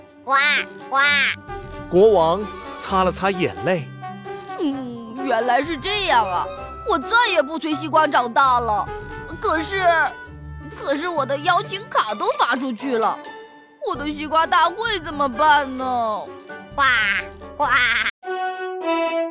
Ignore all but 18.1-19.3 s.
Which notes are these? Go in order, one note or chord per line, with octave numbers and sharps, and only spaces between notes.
F#4
E4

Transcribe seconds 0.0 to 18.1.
哇哇！国王擦了擦眼泪，嗯，原来是这样啊！我再也不催西瓜长大了。可是，可是我的邀请卡都发出去了。我的西瓜大会怎么办呢？呱呱！